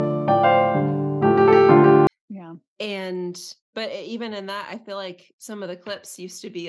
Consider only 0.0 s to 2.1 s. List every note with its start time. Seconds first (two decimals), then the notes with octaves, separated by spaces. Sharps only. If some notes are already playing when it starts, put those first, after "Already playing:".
Already playing: D3 F3 A3 A4 D5
0.27 A2 F3 A3 D5 G5
0.43 C5 F5
0.75 D3 G3
1.21 A2 F3 A3 G4
1.37 G4
1.48 A4
1.53 G4
1.69 D3 F3 A3 F4
1.84 G4